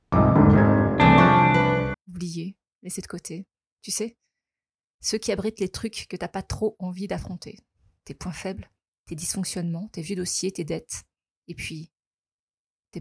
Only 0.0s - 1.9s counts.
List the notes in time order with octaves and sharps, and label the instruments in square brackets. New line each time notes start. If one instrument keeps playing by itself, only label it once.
[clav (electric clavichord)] C2 F2 G#2 [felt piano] D#5 D6
[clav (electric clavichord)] D#2 [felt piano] G#2 D3
[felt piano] F1 G#6 [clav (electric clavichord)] G#2 C3 D#3
[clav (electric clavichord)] C2 C#3 G#4 [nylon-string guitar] E3 A3 C4 [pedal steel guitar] D4
[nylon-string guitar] F3 E5 [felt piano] C#6 F#6
[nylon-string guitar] B4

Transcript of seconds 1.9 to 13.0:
oubliés, laissés de côté. Tu sais, ceux qui abritent les trucs que t'as pas trop envie d'affronter. Tes points faibles, tes dysfonctionnements, tes vieux dossiers, tes dettes. Et puis, tes